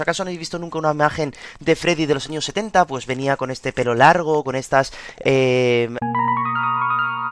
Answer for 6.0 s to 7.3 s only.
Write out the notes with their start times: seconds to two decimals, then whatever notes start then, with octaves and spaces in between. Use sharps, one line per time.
6.01 B2 A#3 G#5
6.15 B5
6.19 A#5
6.28 B5
6.37 C#6
6.45 D#6
6.55 F6
6.63 D#6
6.82 C#6
6.90 D#6
6.99 F6